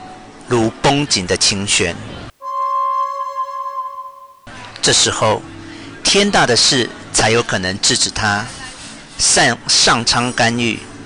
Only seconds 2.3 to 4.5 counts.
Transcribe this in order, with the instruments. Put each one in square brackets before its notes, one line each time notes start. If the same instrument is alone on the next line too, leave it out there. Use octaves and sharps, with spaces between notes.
[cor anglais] C#5 [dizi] C6